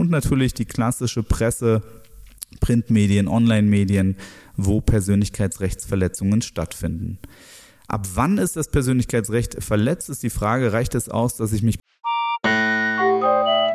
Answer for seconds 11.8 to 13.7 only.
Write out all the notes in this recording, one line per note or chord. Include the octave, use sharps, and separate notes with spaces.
A#5 D6
A2 F#6 A#6
G4 F#5 C#6
C5 D5 G5 D#6
E5 F#7